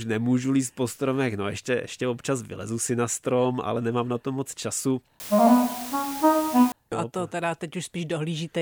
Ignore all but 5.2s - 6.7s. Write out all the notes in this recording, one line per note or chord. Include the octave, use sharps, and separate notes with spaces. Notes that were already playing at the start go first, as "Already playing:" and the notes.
G#3
A#3
B3
C#4
D#4
B3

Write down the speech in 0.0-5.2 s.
nemůžu líst po stromech. No ještě, ještě občas vylezu si na strom, ale nemám na to moc času.